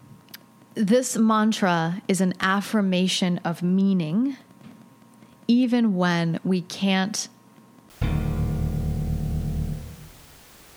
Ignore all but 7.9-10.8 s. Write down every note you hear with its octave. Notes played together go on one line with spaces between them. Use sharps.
D1 D#2 A#2